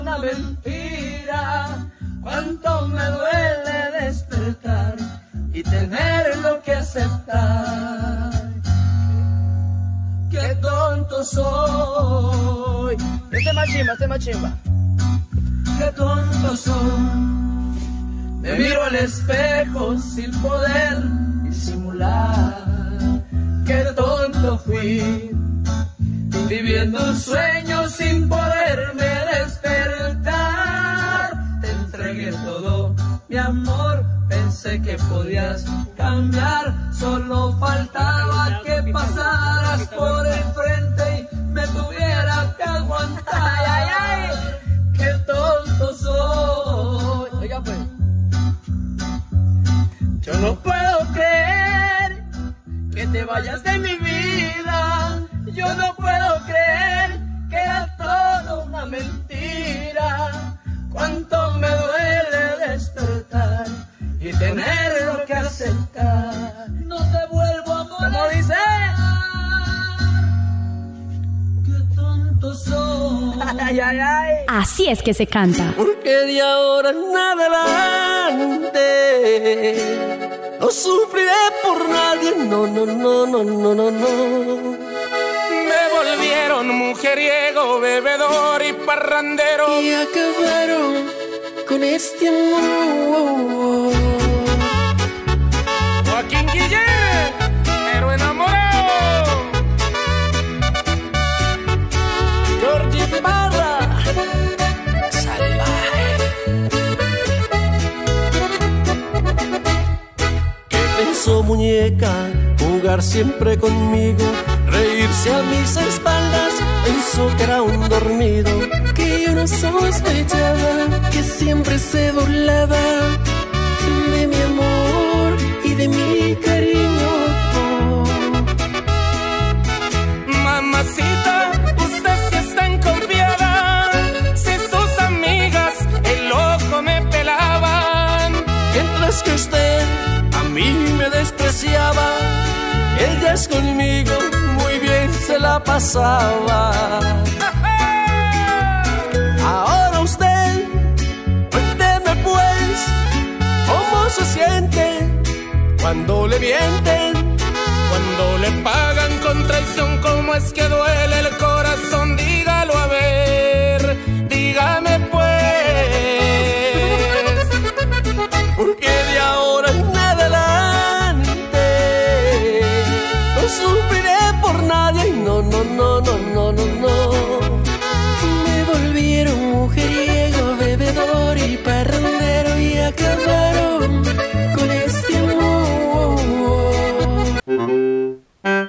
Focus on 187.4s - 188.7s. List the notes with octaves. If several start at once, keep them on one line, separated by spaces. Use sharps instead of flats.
C3
A#2
C3
G3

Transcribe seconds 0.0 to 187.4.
una mentira. Cuánto me duele despertar y tener lo que aceptar. Qué tonto soy. Este machimba, este machimba. Qué tonto soy. Me miro al espejo sin poder disimular. Qué tonto fui, viviendo un sueño sin poderme despertar. Te entregué todo mi amor, pensé que podías cambiar. Solo faltaba que pasaras por enfrente y me tuviera que aguantar. Ay, ay, qué tonto soy. Oiga, pues. Yo no puedo que te vayas de mi vida. Yo no puedo creer que era todo una mentira. Cuánto me duele despertar y tener lo que aceptar. No te vuelvo a molestar. ¿Cómo dice? Qué tonto soy. Ay, ay, ay. Así es que se canta. Porque de ahora en adelante no sufriré por nadie, no, no, no, no, no, no, no. Me volvieron mujeriego, bebedor y parrandero. Y acabaron con este amor. Joaquín Guillén, ¿Qué pensó muñeca? Jugar siempre conmigo, reírse a mis espaldas. Pensó que era un dormido, que yo no sospechaba, que siempre se burlaba de mi amor y de mi cariño. Mamacita, usted sí está en confiada. Si sus amigas el ojo me pelaban. Mientras que usted mí me despreciaba, ellas conmigo muy bien se la pasaba. Ahora usted, cuénteme pues, cómo se siente cuando le mienten. Cuando le pagan con traición, ¿cómo es que duele el corazón?